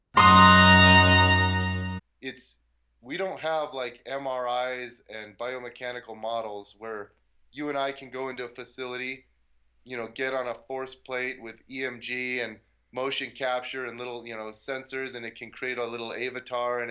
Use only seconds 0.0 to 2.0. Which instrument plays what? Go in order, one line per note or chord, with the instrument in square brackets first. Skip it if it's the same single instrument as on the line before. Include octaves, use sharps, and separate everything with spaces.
[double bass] F#2 [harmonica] D#4 F#5 [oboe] A#5 [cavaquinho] C6 D#6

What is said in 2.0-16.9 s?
it's we don't have like MRIs and biomechanical models where you and I can go into a facility, you know, get on a force plate with EMG and motion capture and little you know sensors and it can create a little avatar and